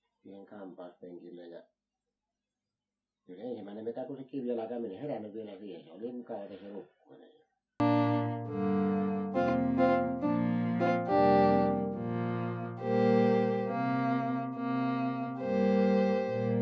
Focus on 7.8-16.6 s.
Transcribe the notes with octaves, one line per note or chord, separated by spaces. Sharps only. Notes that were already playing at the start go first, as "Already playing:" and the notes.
Already playing: A#2 A#3 D4
G2 D3 A#3
F2 C3 A#3 C4 F4
C4 F4
A#2 F3 A#3 D4
C4 F4
F2 C3 G3 A#3 D4 G4
A#2 F3 A#3
A#2 G3 A#3 G4 C5
C3 A#3
C3 A#3
G2 G3 A#3 G4 C5
A#2 G3 A#3